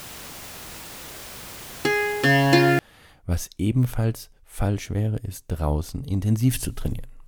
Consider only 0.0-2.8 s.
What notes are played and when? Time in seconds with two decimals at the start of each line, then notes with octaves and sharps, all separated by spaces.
1.85 G#4
2.23 C#3
2.53 F4